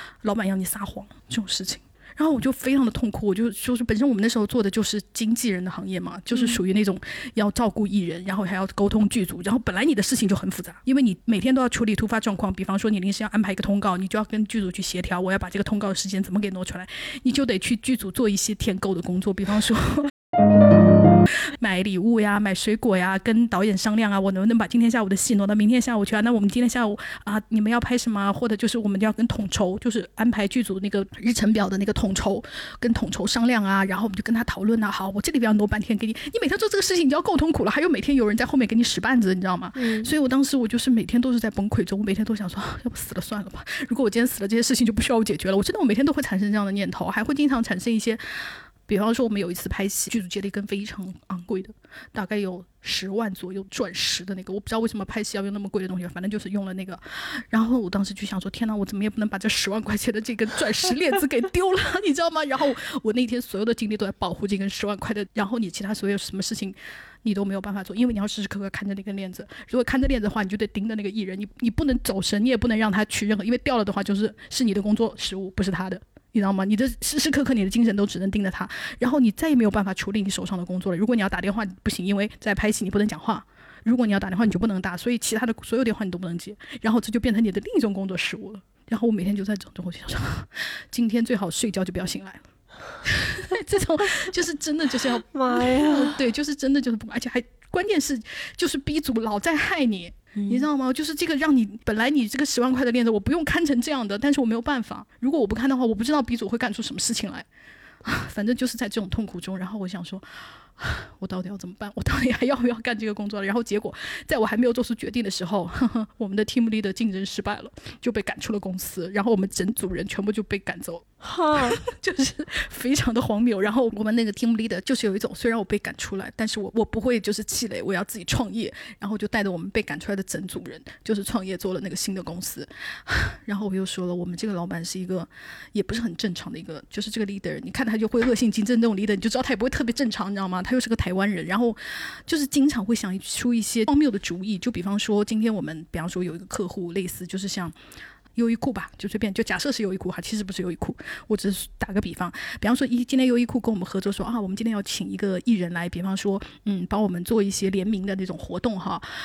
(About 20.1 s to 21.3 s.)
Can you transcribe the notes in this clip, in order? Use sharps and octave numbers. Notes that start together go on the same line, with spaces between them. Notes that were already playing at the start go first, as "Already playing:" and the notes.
F5
G#2 D#5
D#5
G#2
D5
F3 D#5
G#2
F3 F5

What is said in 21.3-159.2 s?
买礼物呀、买水果呀，跟导演商量啊，我能不能把今天下午的戏挪到明天下午去啊？那我们今天下午啊，你们要拍什么？或者就是我们要跟统筹，就是安排剧组那个日程表的那个统筹，跟统筹。商量啊，然后我们就跟他讨论啊。好，我这里边要挪半天给你。你每天做这个事情，你就要够痛苦了。还有每天有人在后面给你使绊子，你知道吗？嗯。所以我当时我就是每天都是在崩溃中，我每天都想说，要不死了算了吧。如果我今天死了，这些事情就不需要我解决了。我真的，我每天都会产生这样的念头，还会经常产生一些。比方说，我们有一次拍戏，剧组接了一根非常昂贵的，大概有十万左右钻石的那个，我不知道为什么拍戏要用那么贵的东西，反正就是用了那个。然后我当时就想说，天哪，我怎么也不能把这十万块钱的这根钻石链子给丢了， 你知道吗？然后我那天所有的精力都在保护这根十万块的，然后你其他所有什么事情你都没有办法做，因为你要时时刻刻看着那根链子。如果看着链子的话，你就得盯着那个艺人，你你不能走神，你也不能让他去任何，因为掉了的话就是是你的工作失误，不是他的。你知道吗？你的时时刻刻，你的精神都只能盯着他，然后你再也没有办法处理你手上的工作了。如果你要打电话不行，因为在拍戏你不能讲话；如果你要打电话你就不能打，所以其他的所有电话你都不能接。然后这就变成你的另一种工作失误了。然后我每天就在这种我就想说，今天最好睡觉就不要醒来了。这种就是真的就是要妈呀，对，就是真的就是不，而且还关键是 就是 B 组老在害你。你知道吗？就是这个让你本来你这个十万块的链子，我不用看成这样的，但是我没有办法。如果我不看的话，我不知道鼻祖会干出什么事情来。啊， 反正就是在这种痛苦中，然后我想说。我到底要怎么办？我到底还要不要干这个工作了？然后结果，在我还没有做出决定的时候，呵 呵我们的 team leader 竞争失败了，就被赶出了公司。然后我们整组人全部就被赶走，哈，就是非常的荒谬。然后我们那个 team leader 就是有一种，虽然我被赶出来，但是我我不会就是气馁，我要自己创业。然后就带着我们被赶出来的整组人，就是创业做了那个新的公司。然后我又说了，我们这个老板是一个 也不是很正常的一个，就是这个 leader，你看他就会恶性竞争这种 leader，你就知道他也不会特别正常，你知道吗？他又是个台湾人，然后就是经常会想出一些荒谬的主意，就比方说，今天我们比方说有一个客户，类似就是像。优衣库吧，就随便就假设是优衣库哈，其实不是优衣库，我只是打个比方，比方说一今天优衣库跟我们合作说啊，我们今天要请一个艺人来，比方说嗯，帮我们做一些联名的那种活动哈，